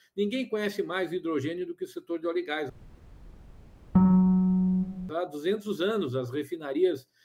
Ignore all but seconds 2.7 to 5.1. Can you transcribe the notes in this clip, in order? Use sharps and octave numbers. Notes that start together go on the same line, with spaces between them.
F#3